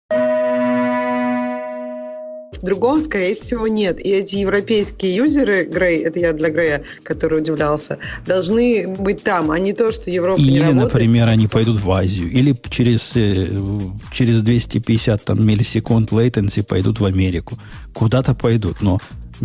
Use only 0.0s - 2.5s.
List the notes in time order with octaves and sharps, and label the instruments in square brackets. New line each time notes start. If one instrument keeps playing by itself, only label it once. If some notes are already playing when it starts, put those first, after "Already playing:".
[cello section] B3 [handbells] D#5